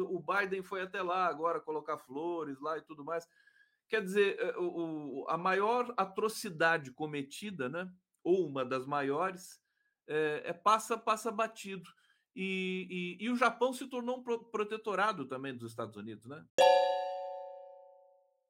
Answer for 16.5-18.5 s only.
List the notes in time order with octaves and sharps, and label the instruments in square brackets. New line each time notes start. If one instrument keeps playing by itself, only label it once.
[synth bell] C5 C#5 F#5 A5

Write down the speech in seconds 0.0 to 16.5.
O Biden foi até lá agora colocar flores lá e tudo mais. Quer dizer, é, o, a maior atrocidade cometida, né? Ou uma das maiores, é, é passa passa batido. E, e, e, o Japão se tornou um protetorado também dos Estados Unidos, né?